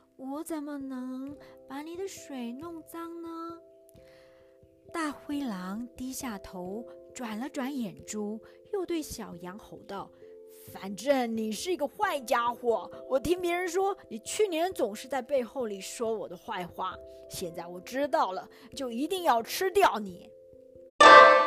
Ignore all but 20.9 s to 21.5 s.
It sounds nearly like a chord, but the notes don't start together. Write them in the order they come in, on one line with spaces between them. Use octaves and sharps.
D5 A3 C5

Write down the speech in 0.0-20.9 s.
我怎么能把你的水弄脏呢？”大灰狼低下头，转了转眼珠，又对小羊吼道：“反正你是一个坏家伙，我听别人说你去年总是在背后里说我的坏话。现在我知道了，就一定要吃掉你。”